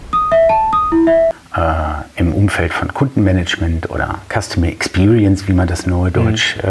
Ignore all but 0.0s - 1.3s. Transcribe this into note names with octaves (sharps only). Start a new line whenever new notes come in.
D#6
E5
A5
D#6
E4
E5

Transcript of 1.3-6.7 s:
äh, im Umfeld von Kundenmanagement oder Customer Experience, wie man das neudeutsch mhm.